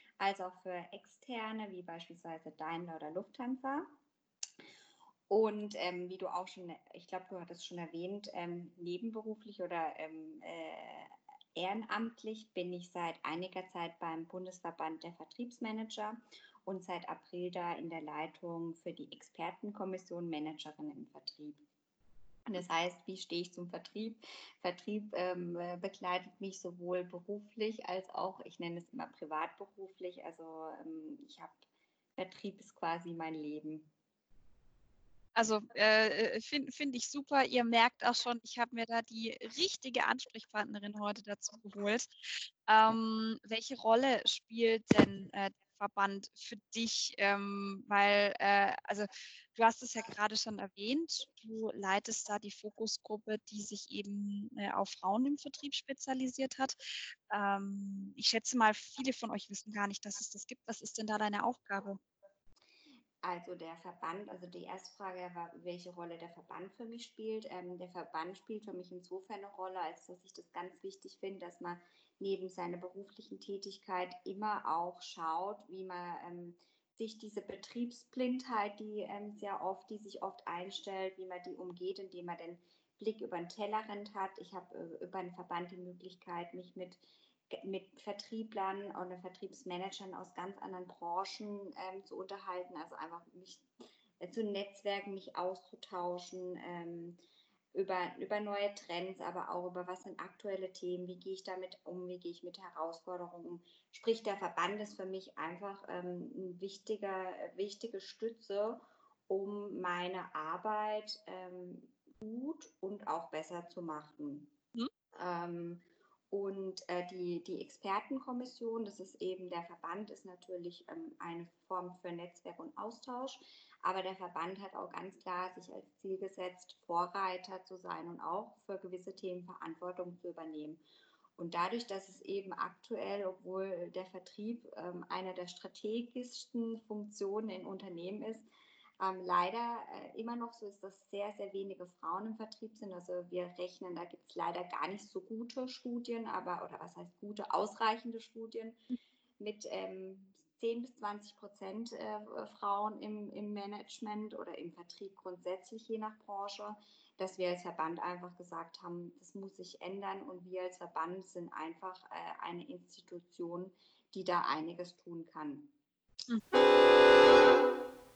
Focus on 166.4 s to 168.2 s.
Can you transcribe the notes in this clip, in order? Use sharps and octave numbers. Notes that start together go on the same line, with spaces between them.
C4 D4 F#4 G#4 B4